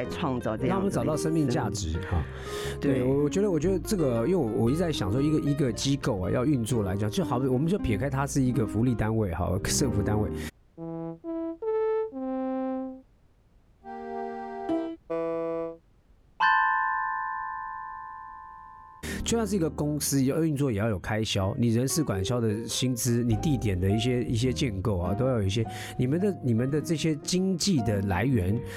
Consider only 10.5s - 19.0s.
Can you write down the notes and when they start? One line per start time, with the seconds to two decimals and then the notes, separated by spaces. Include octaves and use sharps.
10.78 E3
11.24 E4
11.62 A4
12.13 C4
13.84 A#3 G4
14.69 E4
15.10 E3
16.40 A5 B5 C6 F#6 G6 A6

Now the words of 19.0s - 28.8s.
就算是一个公司要运作，也要有开销，你人事管销的薪资，你地点的一些一些建构啊，都要有一些，你们的你们的这些经济的来源，